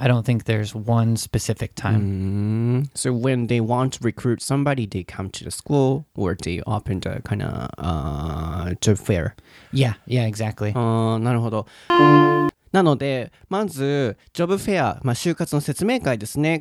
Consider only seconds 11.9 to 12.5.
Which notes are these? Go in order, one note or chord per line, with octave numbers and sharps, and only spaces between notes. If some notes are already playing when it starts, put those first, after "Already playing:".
Already playing: F4
D3